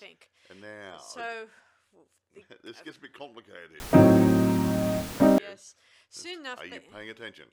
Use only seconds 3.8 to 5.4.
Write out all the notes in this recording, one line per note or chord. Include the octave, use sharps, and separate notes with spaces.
A2 F#3 C4 D#4
G3 C4 D#4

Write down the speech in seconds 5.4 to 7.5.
yes, soon enough. Are you paying attention?